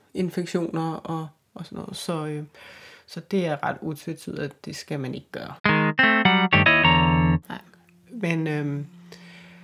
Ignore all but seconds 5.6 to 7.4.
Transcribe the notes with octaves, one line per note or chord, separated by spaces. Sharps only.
D#3 G#3
A3 C4
F#3 G3 F#5
G2 D#3 A3 G4 C#5
D#2 E4 C#5 D#5
E2 D3 C#5 A#5